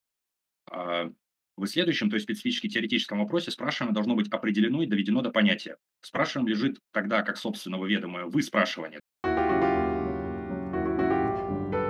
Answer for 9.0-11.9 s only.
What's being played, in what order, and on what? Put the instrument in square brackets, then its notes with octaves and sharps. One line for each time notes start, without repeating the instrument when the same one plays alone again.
[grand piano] D#2 E4 F#4
F4 G4
C#3 F#3 E4 F#4
F4 G4
D#2
C#3 F#3
D#2
C#3 F#3
D#2 E4 F#4
E4 F#4
C#3 F#3 E4 F#4
F4 G4
A1
G2 D3 F#3
A4 B4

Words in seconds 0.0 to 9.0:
А в следующем, то есть специфически теоретическом вопросе, спрашиваемое должно быть определено и доведено до понятия. Спрашиваем лежит тогда, как собственного ведомое вы спрашивание,